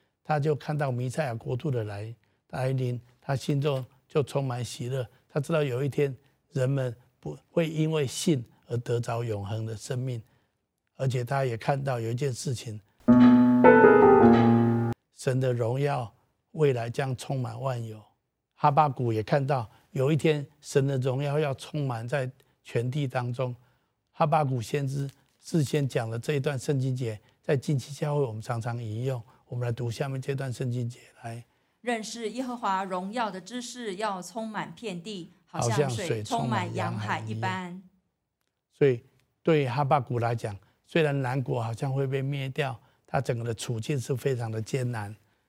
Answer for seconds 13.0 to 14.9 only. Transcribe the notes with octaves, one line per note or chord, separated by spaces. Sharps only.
B2
A4 B4
G#4 A#4
G4 A4
A#2